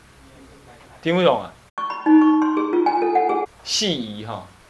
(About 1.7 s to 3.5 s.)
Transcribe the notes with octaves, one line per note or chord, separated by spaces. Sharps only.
C#6
B5
D#4
C#6
C6
G#4
F4
G#5
A4
F#5
G#4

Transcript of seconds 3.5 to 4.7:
戏仪哈，